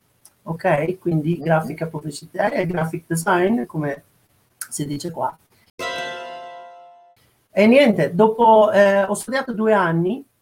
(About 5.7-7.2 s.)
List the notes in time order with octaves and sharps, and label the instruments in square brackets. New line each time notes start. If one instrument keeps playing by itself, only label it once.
[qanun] C5 E5 F5 B5
F5 A5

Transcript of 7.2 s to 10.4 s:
E niente, dopo eh, ho studiato due anni